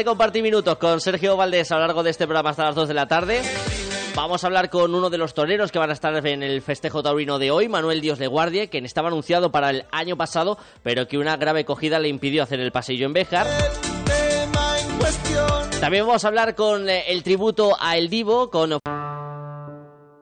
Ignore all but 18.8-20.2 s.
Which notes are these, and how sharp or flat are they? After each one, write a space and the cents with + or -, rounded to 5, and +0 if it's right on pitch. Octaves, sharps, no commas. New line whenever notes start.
D3 -10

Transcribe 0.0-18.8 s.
compartir minutos con Sergio Valdés a lo largo de este programa hasta las 2 de la tarde, vamos a hablar con uno de los toreros que van a estar en el festejo taurino de hoy, Manuel Dios de Guardia, quien estaba anunciado para el año pasado, pero que una grave cogida le impidió hacer el pasillo en También vamos a hablar con eh, el tributo a El Divo, con